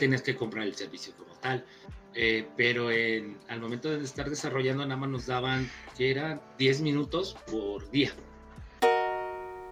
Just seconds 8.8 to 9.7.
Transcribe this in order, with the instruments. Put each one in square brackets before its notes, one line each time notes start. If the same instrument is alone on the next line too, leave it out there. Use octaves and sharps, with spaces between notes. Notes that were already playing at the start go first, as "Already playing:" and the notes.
[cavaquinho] F#4 A#4 D#5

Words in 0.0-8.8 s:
tenías que comprar el servicio como tal. Eh, pero en, al momento de estar desarrollando nada más nos daban que eran 10 minutos por día